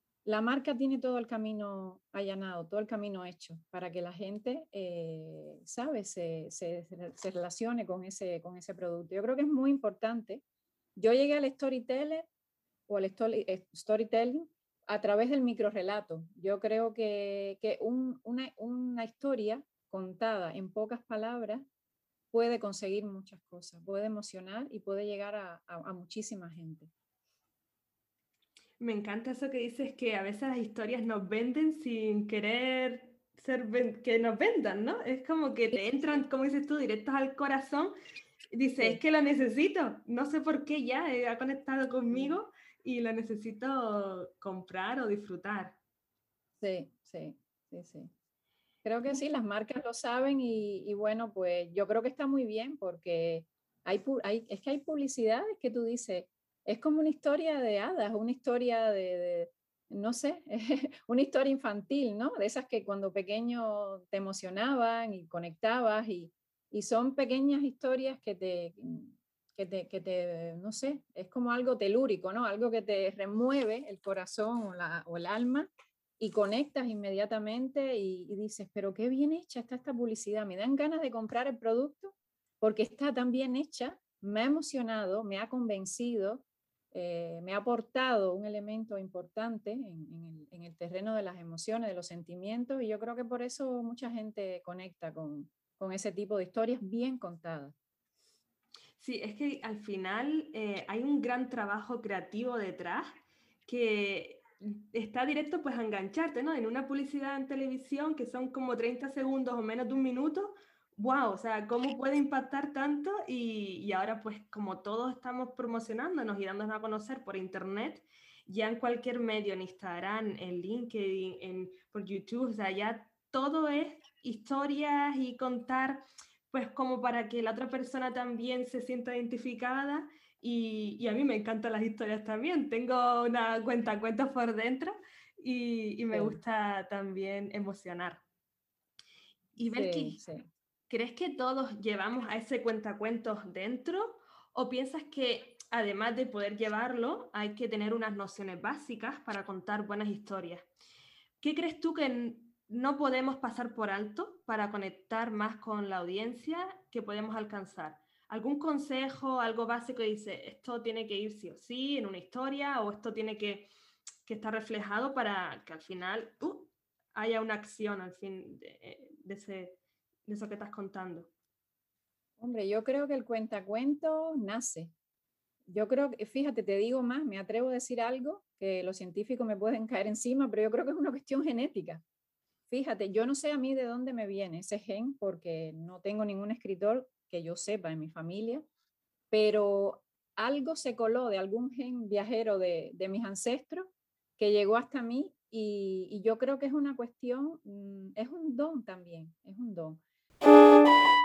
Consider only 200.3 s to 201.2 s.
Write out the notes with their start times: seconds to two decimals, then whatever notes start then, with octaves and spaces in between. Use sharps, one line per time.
200.44 D4 G#4
200.87 B5